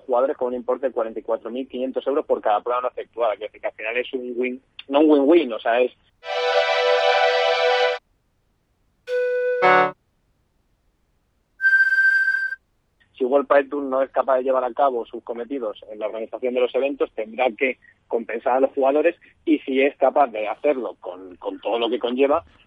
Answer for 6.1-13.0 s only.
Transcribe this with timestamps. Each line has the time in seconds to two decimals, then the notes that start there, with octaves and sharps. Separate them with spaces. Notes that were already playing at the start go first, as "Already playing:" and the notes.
6.21 B4 D5 E5 F#5 G5
9.07 B4
9.62 D3 F#3
11.61 G6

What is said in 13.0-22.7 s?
si World Tour no es capaz de llevar a cabo sus cometidos en la organización de los eventos, tendrá que compensar a los jugadores y si es capaz de hacerlo con, con todo lo que conlleva,